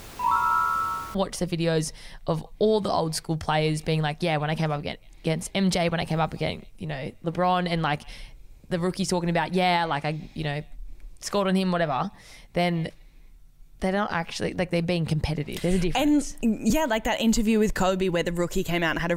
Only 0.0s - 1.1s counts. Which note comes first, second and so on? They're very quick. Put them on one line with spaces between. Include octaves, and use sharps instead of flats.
B5 A#5 C#6 E6 F6